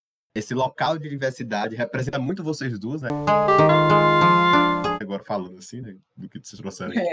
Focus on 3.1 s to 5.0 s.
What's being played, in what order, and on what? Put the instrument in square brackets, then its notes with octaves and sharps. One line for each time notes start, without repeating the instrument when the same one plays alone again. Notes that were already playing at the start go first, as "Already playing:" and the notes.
Already playing: [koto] D3
[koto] G#3 [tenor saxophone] G#4
[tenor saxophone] G4
[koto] D#3
[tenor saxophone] F4
[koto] G#3
F3
D4
G#4